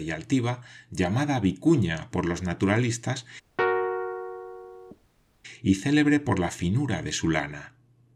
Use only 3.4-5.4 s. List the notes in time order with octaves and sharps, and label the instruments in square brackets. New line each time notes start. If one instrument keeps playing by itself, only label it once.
[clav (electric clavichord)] F#4 A#4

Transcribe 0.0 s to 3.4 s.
y altiva, llamada vicuña por los naturalistas